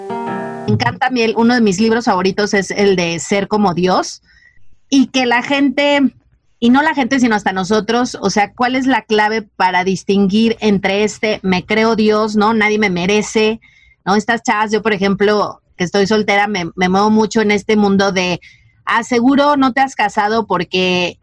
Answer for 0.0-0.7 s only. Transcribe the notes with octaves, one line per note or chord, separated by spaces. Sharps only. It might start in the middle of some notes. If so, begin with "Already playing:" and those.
Already playing: G3
A#3
C3 E3 G3